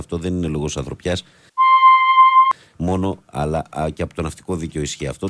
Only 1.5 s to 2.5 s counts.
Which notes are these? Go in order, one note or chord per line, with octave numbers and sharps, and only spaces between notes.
C6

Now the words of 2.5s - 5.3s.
μόνο, αλλά α, και από το ναυτικό δίκαιο ισχύει αυτό.